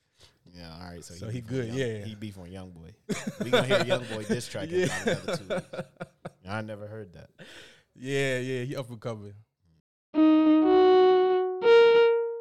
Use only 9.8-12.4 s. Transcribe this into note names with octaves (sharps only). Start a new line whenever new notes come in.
D#4
F#4
A#4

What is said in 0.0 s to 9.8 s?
Yeah, all right. So, So he on good, Young- yeah. He beef on Young Boy. We gonna hear Young Boy diss track about another two weeks. I never heard that. Yeah, yeah, he up and coming.